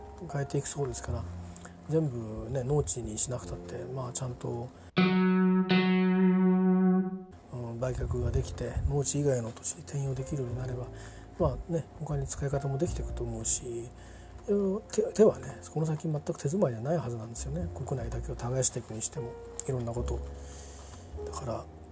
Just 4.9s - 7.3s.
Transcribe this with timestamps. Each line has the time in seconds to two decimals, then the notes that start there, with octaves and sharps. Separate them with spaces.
4.98 F#3
5.71 F#3